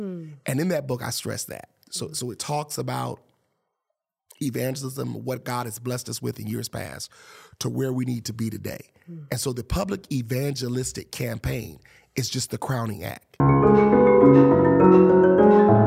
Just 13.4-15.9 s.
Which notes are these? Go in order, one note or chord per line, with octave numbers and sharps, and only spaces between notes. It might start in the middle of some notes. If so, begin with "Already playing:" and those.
Already playing: C#2
G#4
G#3 A4
G#4
B3 G4
G4
C#3 F#4
E4
F#2 F4
E4
F#3 A#4
B4
F#3 C5
C#5
G#3 D5
D#5
A2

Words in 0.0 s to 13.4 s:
Hmm. And in that book, I stress that. So, hmm. so it talks about evangelism, what God has blessed us with in years past, to where we need to be today. Hmm. And so the public evangelistic campaign is just the crowning act.